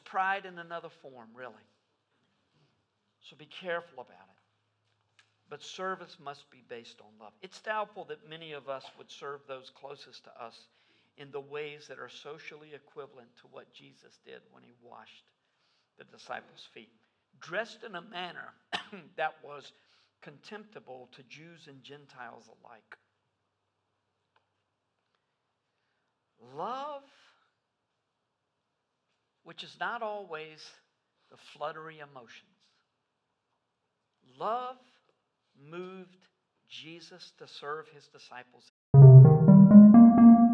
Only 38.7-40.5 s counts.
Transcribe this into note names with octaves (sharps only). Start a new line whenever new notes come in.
C#3
C3
D#3
G3
G#3
A#3
A#3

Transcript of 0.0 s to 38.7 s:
pride in another form, really. So be careful about it. But service must be based on love. It's doubtful that many of us would serve those closest to us in the ways that are socially equivalent to what Jesus did when he washed the disciples' feet, dressed in a manner that was contemptible to Jews and Gentiles alike. Love, which is not always the fluttery emotions. Love moved Jesus to serve his disciples